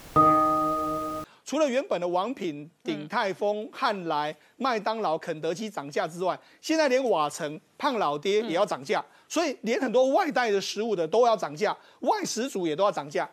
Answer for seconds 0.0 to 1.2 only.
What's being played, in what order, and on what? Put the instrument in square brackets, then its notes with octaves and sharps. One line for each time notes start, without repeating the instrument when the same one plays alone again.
[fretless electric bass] D#3 [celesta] D#6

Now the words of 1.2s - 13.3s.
除了原本的王品、鼎泰丰、汉来、麦当劳、肯德基涨价之外，现在连瓦城。胖老爹也要涨价，所以连很多外带的食物的都要涨价，外食组也都要涨价。